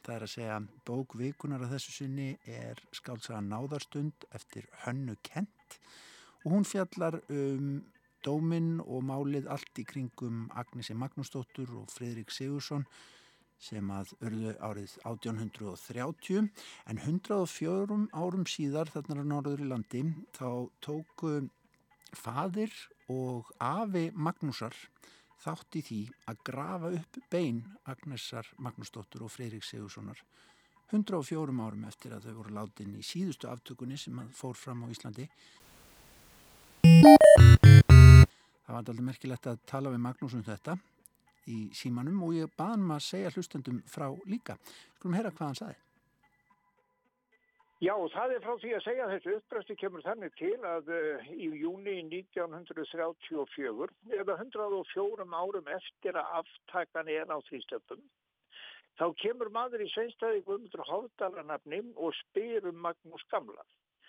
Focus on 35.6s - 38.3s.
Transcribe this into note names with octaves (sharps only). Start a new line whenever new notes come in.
E3
D4 D#5 G5
D5 D#5
F2 A#2
G#2 C#3
E2 C3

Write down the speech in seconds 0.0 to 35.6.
Það er að segja bókvikunar að þessu sinni er skáltsaga náðarstund eftir Hönnu Kent og hún fjallar um dóminn og málið allt í kringum Agnesi Magnúsdóttur og Fridrik Sigursson sem að örðu árið 1830 en 104 árum síðar þarna á norður í landi þá tóku fadir og afi Magnúsar þátt í því að grafa upp bein Agnesar Magnúsdóttur og Fridrik Sigurssonar 104 árum eftir að þau voru látin í síðustu aftökunni sem fór fram á Íslandi